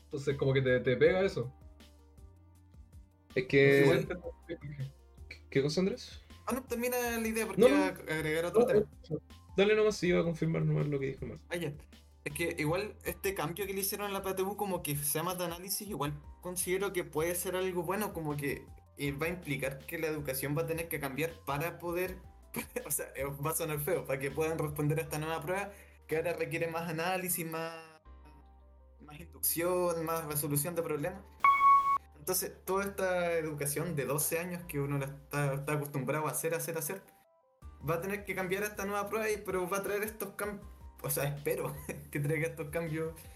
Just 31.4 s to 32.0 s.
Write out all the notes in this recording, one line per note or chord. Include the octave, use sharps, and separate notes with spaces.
C#6